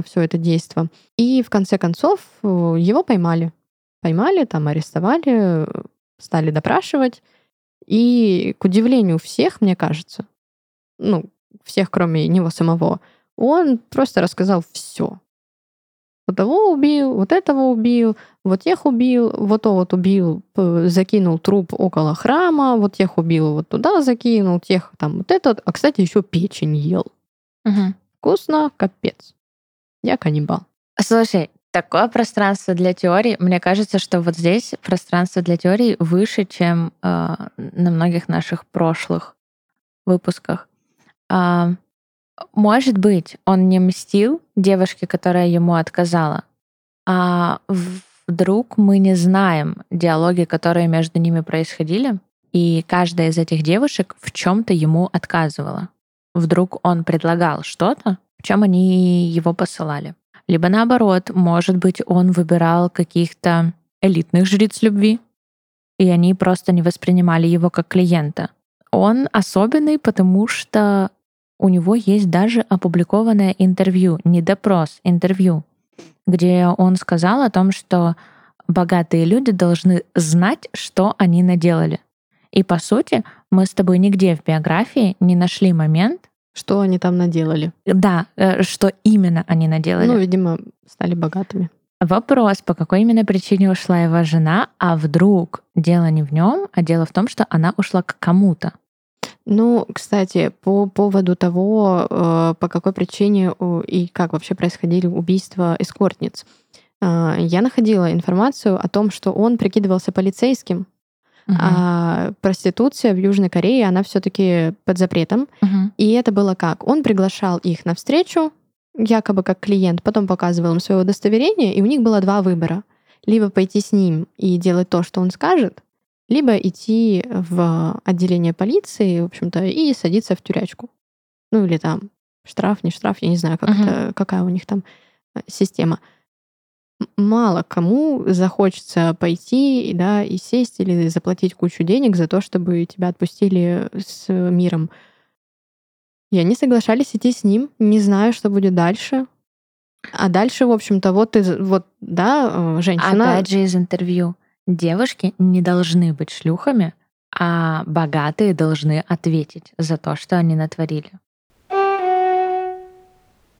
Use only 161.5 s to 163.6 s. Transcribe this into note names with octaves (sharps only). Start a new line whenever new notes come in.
G4
F#4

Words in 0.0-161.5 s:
все это действо. И в конце концов его поймали. Поймали, там арестовали, стали допрашивать. И, к удивлению всех, мне кажется, ну, всех, кроме него самого, Он просто рассказал все. Вот того убил, вот этого убил, вот тех убил, вот то вот убил, закинул труп около храма, вот тех убил, вот туда закинул, тех там вот этот, а, кстати, еще печень ел. Мгм. Вкусно, капец. Я каннибал. Слушай, такое пространство для теорий, мне кажется, что вот здесь пространство для теорий выше, чем э, на многих наших прошлых выпусках. А, может быть, он не мстил девушке, которая ему отказала, а вдруг мы не знаем диалоги, которые между ними происходили, и каждая из этих девушек в чем-то ему отказывала. Вдруг он предлагал что-то, в чем они его посылали. Либо наоборот, может быть, он выбирал каких-то элитных жриц любви, и они просто не воспринимали его как клиента. Он особенный, потому что у него есть даже опубликованное интервью, не допрос, интервью, где он сказал о том, что богатые люди должны знать, что они наделали. И по сути, мы с тобой нигде в биографии не нашли момент, что они там наделали. Да, э, что именно они наделали. Ну, видимо, стали богатыми. Вопрос, по какой именно причине ушла его жена, а вдруг дело не в нем, а дело в том, что она ушла к кому-то. Ну, кстати, по поводу того, э, по какой причине и как вообще происходили убийства эскортниц, э, я находила информацию о том, что он прикидывался полицейским, uh а проституция в Южной Корее, она все-таки под запретом. uh И это было как? Он приглашал их на встречу, якобы как клиент, потом показывал им свое удостоверение, и у них было два выбора. Либо пойти с ним и делать то, что он скажет, либо идти в отделение полиции, в общем-то, и садиться в тюрячку. Ну или там штраф, не штраф, я не знаю, как uh-huh. это, какая у них там э, система. Мало кому захочется пойти да, и сесть или заплатить кучу денег за то, чтобы тебя отпустили с миром. И они соглашались идти с ним, не знаю, что будет дальше. А дальше, в общем-то, вот ты, вот, да, э, женщина... Опять же из интервью. Девушки не должны быть шлюхами, а богатые должны ответить за то, что они натворили.